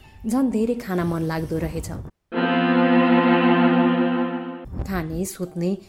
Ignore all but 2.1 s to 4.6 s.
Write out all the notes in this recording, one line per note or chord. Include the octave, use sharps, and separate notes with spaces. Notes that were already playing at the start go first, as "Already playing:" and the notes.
F3 B3 C4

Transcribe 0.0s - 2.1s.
झन् धेरै खान मन लाग्दो रहेछ।